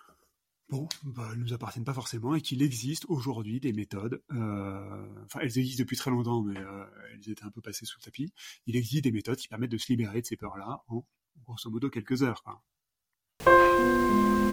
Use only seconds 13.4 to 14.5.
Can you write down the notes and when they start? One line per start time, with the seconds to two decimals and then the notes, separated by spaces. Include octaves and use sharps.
13.46 F4 C5
13.79 B3
14.09 G#3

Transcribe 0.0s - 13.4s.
Bon, bah, elles nous appartiennent pas forcément et qu'il existe aujourd'hui des méthodes, euh, enfin elles existent depuis très longtemps, mais euh, elles étaient un peu passées sous le tapis. Il existe des méthodes qui permettent de se libérer de ces peurs-là en grosso modo quelques heures. Quoi.